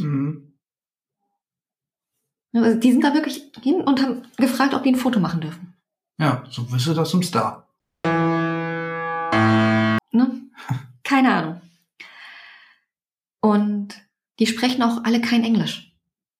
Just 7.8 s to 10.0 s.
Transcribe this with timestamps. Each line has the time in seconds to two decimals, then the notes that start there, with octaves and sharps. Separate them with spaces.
8.04 E3
9.32 A2